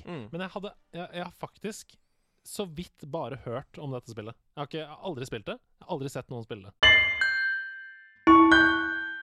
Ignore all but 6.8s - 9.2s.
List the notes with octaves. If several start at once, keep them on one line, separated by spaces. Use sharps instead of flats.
A6 C7 F#7
G6
E4 C#6
F#6 G6